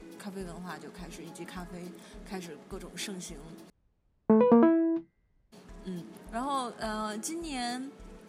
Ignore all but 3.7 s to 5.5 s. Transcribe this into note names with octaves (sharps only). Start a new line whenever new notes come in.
A3
B4
A#3
E4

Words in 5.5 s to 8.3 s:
嗯，然后呃，今年。